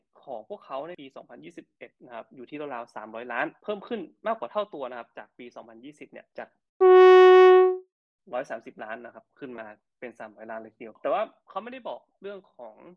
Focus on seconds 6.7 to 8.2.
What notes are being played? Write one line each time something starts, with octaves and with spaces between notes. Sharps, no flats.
F#4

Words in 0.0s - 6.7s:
ของพวกเขาในปี 2021 นะครับอยู่ที่ราวๆ 300 ล้าน เพิ่มขึ้นมากกว่าเท่าตัวนะครับจากปี 2020 เนี่ยจาก